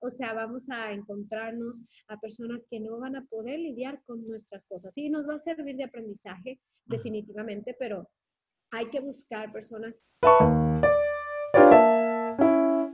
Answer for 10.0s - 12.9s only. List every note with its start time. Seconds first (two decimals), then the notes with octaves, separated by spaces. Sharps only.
10.23 B4 E5 A5 C#6
10.40 D#2
10.83 D5
11.54 D4 F4 G4 B4 C#5 D5
11.71 A#3 E5 A5
12.39 C#4 E4